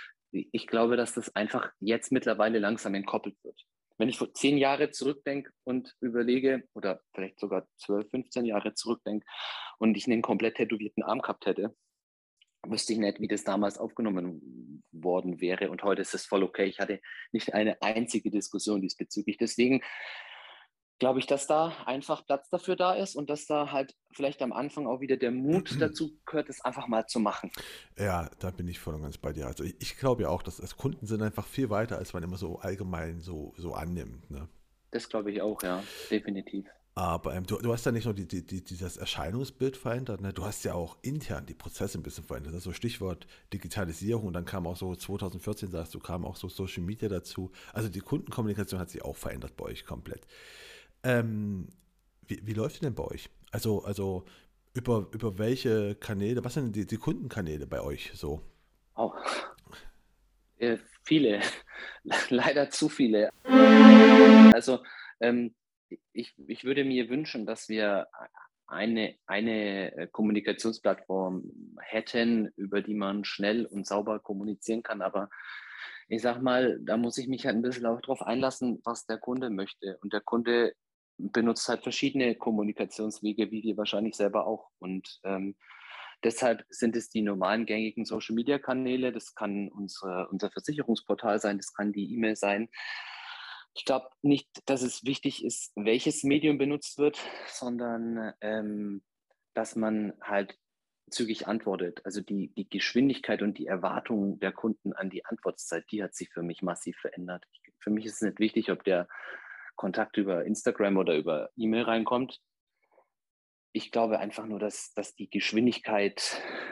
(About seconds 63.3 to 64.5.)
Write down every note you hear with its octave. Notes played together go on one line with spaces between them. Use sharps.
A3 C4 C#4